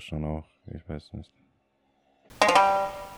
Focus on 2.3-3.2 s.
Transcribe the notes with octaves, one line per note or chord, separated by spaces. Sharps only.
G#3
F3
G3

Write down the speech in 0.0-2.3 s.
schon auch? Ich weiß nicht.